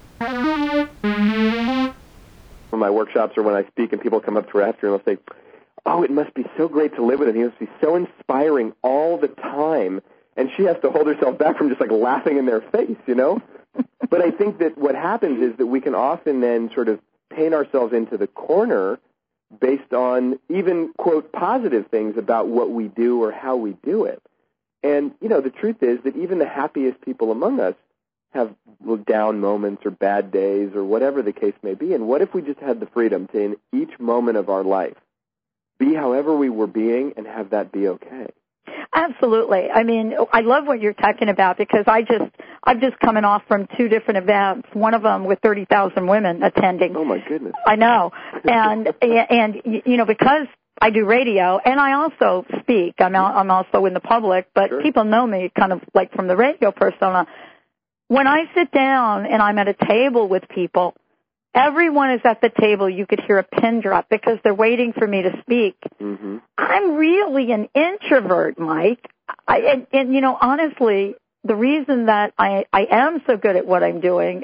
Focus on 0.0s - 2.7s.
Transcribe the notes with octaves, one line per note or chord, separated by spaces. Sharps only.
A#3
C4
B3
D#4
D4
G#3
A3
A#3
C4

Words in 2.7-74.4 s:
of my workshops or when I speak and people come up to her after and they'll say, oh, it must be so great to live with him. He must be so inspiring all the time. And she has to hold herself back from just like laughing in their face, you know? but I think that what happens is that we can often then sort of paint ourselves into the corner based on even, quote, positive things about what we do or how we do it. And, you know, the truth is that even the happiest people among us have down moments or bad days or whatever the case may be. And what if we just had the freedom to, in each moment of our life, be however we were being and have that be okay? Absolutely. I mean, I love what you're talking about because I just, I'm just coming off from two different events. One of them with 30,000 women attending. Oh, my goodness. I know. And, and, you know, because I do radio and I also speak. I'm, al- I'm also in the public, but Sure. people know me kind of like from the radio persona. When I sit down and I'm at a table with people, everyone is at the table. You could hear a pin drop because they're waiting for me to speak. hmm I'm really an introvert, Mike. I, and, and you know, honestly, the reason that I, I am so good at what I'm doing